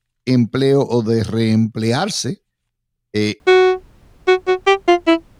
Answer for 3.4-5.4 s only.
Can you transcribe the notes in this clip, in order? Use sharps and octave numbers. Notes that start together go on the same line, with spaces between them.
F#4
F#4
F#4
G4
F4
E4